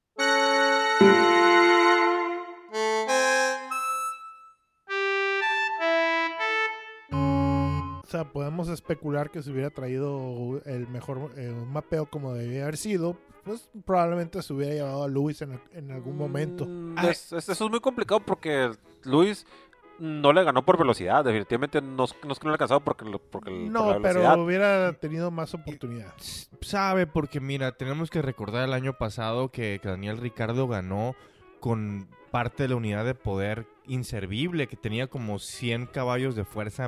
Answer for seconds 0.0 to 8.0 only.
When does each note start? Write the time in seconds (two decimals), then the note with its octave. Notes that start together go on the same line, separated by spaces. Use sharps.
0.19 C#4 A4 F#6 A#6 C#7
1.01 G3 F4
2.71 A3
3.08 C4 G#5
3.71 E6
4.89 G4
5.41 A5
5.79 E4
6.39 A4
7.12 F2 D3 C#4 C6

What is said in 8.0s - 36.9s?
O sea, podemos especular que si hubiera traído el mejor eh, un mapeo como debía haber sido, pues probablemente se hubiera llevado a Lewis en, en algún momento. Mm, Ay. es- es- eso es muy complicado porque Luis no le ganó por velocidad. Definitivamente no, es- no es que no le alcanzado porque, porque el- por No, la velocidad. pero hubiera tenido más oportunidad. Sabe, porque mira, tenemos que recordar el año pasado que, que Daniel Ricardo ganó con parte de la unidad de poder inservible, que tenía como 100 caballos de fuerza